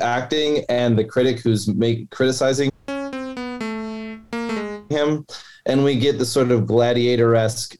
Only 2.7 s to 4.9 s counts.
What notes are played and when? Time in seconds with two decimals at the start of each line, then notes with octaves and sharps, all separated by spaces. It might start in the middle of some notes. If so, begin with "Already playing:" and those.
2.88 C#4
3.13 C4
3.37 B3
3.61 A3
4.33 A#3
4.49 A3
4.56 G#3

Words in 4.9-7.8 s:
him. And we get the sort of gladiator-esque